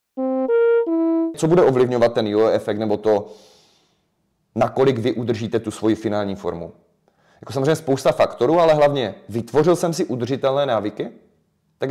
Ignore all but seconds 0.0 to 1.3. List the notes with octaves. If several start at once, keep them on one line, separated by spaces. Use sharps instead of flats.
C4
A#4
E4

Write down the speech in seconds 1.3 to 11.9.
co bude ovlivňovat ten jo efekt nebo to, nakolik vy udržíte tu svoji finální formu. Jako samozřejmě spousta faktorů, ale hlavně vytvořil jsem si udržitelné návyky, tak